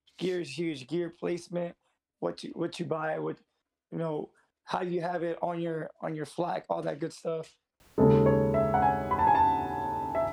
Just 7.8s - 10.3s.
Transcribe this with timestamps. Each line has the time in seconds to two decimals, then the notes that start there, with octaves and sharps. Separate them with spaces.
7.98 D#2 C#3 G#3 A4
8.26 C#5
8.54 E5
8.74 F#5
8.82 G#5
9.11 B5
9.19 A5
9.27 G#5
9.35 A5
10.15 E5